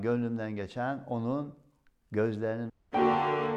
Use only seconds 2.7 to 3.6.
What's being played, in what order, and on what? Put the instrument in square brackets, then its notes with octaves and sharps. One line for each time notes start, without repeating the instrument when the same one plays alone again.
[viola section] D3 A#3 [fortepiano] F#4 G5